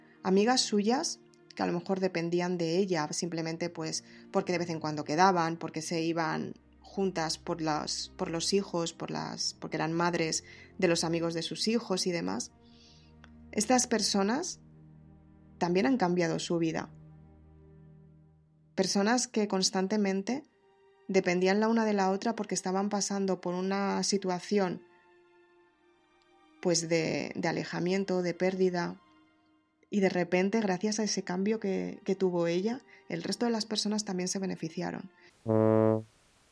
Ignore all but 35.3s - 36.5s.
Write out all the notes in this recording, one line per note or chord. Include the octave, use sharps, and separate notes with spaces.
A2